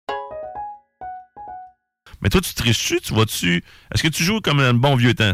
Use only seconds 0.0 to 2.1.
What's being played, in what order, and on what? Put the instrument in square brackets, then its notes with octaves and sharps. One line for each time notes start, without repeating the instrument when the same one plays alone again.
[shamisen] G#4 C#5 [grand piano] B5
[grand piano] D#5
F#5
G#5
F#5
G#5
F#5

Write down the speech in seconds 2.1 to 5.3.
Mais toi, tu triches-tu? Tu vas-tu. Est-ce que tu joues comme le bon vieux temps?